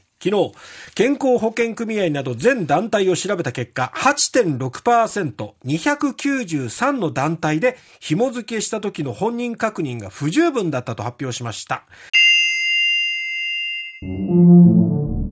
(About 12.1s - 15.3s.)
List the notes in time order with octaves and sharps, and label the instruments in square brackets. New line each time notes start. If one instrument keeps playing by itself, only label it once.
[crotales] C7 E7 F7
[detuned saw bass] F#2
G2
F3
F3
A2
D3
D#1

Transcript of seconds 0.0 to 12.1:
昨日、健康保険組合など全団体を調べた結果、8.6%、293の団体で紐付けした時の本人確認が不十分だったと発表しました。